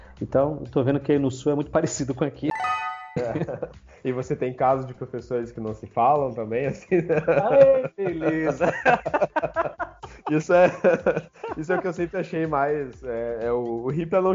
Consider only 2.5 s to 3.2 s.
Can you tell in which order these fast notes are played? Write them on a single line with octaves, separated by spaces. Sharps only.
A5 B6 F#5 D#6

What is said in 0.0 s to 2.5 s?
Então, estou vendo que aí no Sul é muito parecido com aqui.